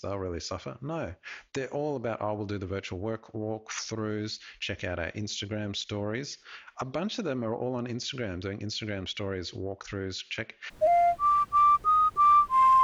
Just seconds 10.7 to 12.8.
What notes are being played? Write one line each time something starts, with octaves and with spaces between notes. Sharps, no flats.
D#5
F5
D6
D6
D#6
D6
C6